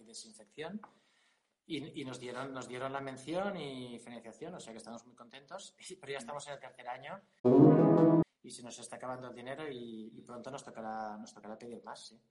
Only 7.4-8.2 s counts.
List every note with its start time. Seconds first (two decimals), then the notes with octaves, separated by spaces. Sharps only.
7.45 B2
7.52 C#3
7.59 D#3 G#3 B3 D#4
7.78 E3
7.97 E3